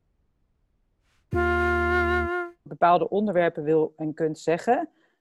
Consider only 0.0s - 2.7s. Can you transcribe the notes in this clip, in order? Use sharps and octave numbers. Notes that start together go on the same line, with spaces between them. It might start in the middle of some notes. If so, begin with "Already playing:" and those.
D#2 F4